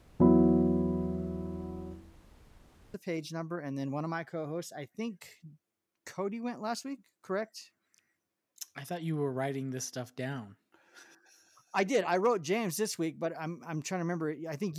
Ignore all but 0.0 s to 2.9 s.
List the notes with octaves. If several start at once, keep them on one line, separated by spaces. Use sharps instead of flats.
E2 F#3 B3 E4 B5